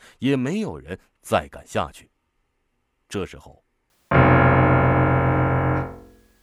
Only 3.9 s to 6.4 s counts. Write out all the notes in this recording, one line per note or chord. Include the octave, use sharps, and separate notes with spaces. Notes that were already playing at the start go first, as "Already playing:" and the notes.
F1 B1